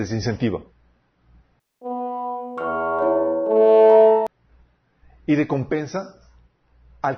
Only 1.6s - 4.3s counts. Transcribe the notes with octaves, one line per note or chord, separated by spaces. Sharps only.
B3
E2 C#6 F6
E4 C#5
A3
E5 A#5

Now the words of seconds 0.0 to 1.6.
desincentiva